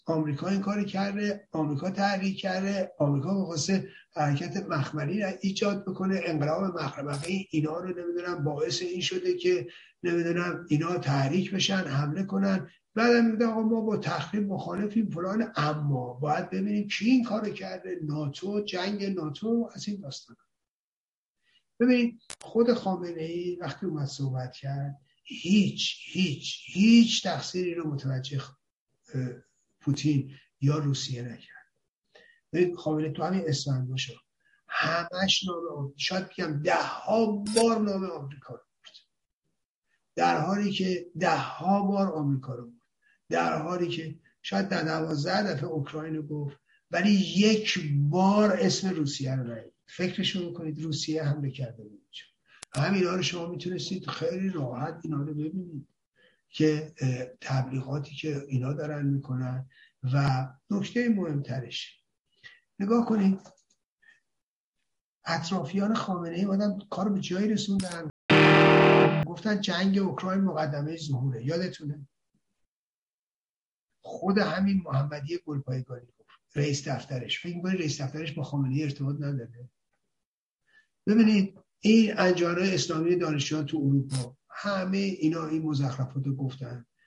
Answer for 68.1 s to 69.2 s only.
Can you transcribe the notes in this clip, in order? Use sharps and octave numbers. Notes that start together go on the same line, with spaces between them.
D#3 G3